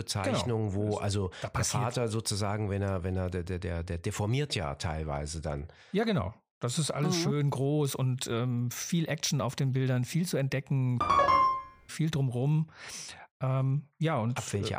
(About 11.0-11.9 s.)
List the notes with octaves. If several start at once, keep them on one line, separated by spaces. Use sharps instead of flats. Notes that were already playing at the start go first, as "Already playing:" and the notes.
D6
C#6
C#5
C6